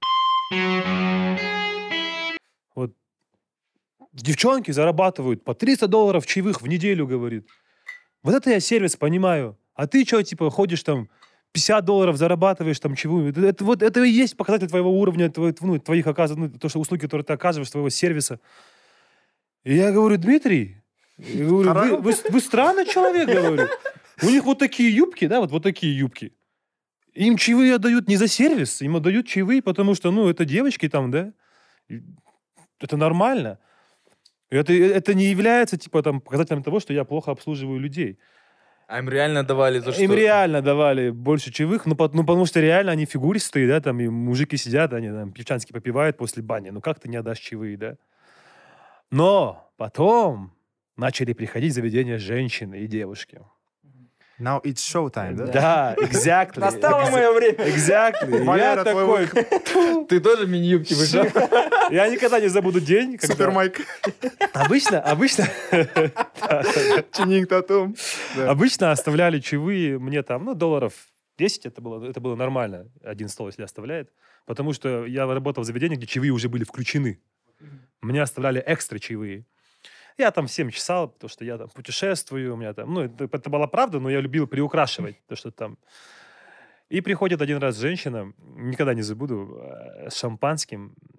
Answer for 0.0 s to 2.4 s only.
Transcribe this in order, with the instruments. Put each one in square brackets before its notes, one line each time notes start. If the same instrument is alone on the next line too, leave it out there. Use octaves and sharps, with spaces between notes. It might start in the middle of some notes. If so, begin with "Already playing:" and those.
[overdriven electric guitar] C6
F#3
F#2
G#4
E4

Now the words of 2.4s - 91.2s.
вот, девчонки зарабатывают по 300 долларов чаевых в неделю, говорит. Вот это я сервис понимаю. А ты что, типа, ходишь там, 50 долларов зарабатываешь там чего? Это, это вот это и есть показатель твоего уровня, твоих, ну, твоих оказываний, ну, то, что услуги, которые ты оказываешь, твоего сервиса. И я говорю, Дмитрий, я говорю, вы, вы, вы странный человек, говорю. У них вот такие юбки, да, вот, вот такие юбки. Им чаевые отдают не за сервис, им отдают чаевые, потому что, ну, это девочки там, да. Это нормально. Это, это не является, типа, там, показателем того, что я плохо обслуживаю людей. А им реально давали за что? Им реально давали больше чаевых, ну, по- ну, потому что реально они фигуристые, да, там, и мужики сидят, они там певчански попивают после бани. Ну, как ты не отдашь чаевые, да? Но потом начали приходить заведения женщины и девушки. Now it's show time, да? Да, exactly. Настало мое время. Exactly. Я Валера, такой, Ты тоже в мини-юбке вышел? я никогда не забуду день, когда... Супермайк. Обычно, обычно, Чининг татум. Обычно оставляли чаевые мне там, ну, долларов 10, это было, это было нормально, один стол, если оставляет. Потому что я работал в заведении, где чаевые уже были включены. Мне оставляли экстра чаевые. Я там всем чесал, потому что я там путешествую, у меня там, ну, это, это была правда, но я любил приукрашивать, то, что там... И приходит один раз женщина, никогда не забуду, э, с шампанским